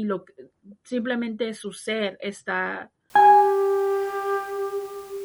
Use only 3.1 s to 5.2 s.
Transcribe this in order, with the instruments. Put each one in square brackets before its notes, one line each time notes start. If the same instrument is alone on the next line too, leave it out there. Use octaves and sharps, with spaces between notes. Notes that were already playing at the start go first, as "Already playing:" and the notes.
[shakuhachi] G4 [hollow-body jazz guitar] G#5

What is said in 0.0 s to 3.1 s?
lo simplemente su ser está